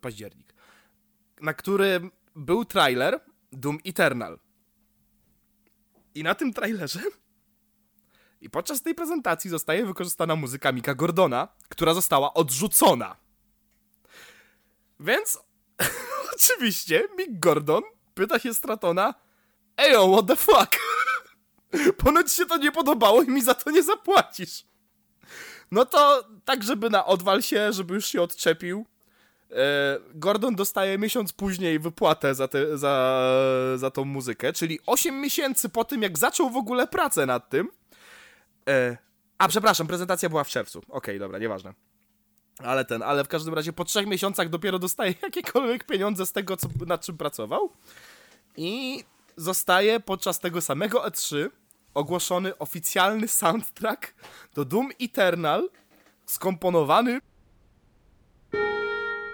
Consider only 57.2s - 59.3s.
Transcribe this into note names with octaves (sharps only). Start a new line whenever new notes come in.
G#4 A#4